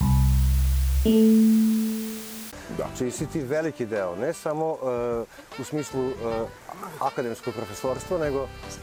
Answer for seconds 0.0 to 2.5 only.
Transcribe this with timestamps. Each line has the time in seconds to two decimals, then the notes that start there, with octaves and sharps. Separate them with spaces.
0.01 C2
1.05 A3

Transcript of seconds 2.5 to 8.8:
Da. Čiji si ti veliki deo, ne samo uh, u smislu uh, akademskog profesorstva, nego